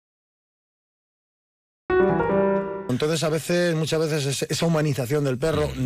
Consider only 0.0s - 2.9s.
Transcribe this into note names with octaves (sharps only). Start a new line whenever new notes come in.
F#4
G3
E3
A#4
G3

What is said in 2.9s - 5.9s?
Entonces, a veces, muchas veces, esa humanización del perro, mm.